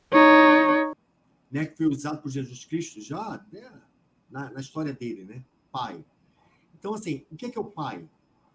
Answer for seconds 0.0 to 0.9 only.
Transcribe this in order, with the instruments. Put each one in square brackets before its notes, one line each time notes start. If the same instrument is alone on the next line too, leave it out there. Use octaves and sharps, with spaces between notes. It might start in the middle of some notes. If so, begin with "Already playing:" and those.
[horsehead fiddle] D#4 C#5